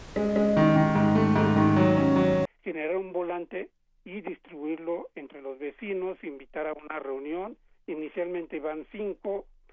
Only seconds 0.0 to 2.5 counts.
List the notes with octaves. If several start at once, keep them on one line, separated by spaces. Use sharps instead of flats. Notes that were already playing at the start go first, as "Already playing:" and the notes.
G#3
G#3
D#3
D#3
G#2
A3
G#2
D#3
F#3
C#4
F#3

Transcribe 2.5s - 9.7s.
generar un volante y distribuirlo entre los vecinos, invitar a una reunión. Inicialmente van cinco